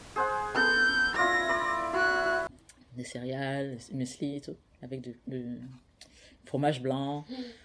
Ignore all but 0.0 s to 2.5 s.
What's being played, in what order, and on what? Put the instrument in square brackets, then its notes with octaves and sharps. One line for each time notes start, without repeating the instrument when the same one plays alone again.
[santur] G#4 C5 F#5
[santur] B3 A4 [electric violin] G6
[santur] E4 F4 D5 [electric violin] A#6
[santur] D5 B5
[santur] E4 [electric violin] F#4 F#6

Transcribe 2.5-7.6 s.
des céréales, des muesli et tout, avec du, du fromage blanc.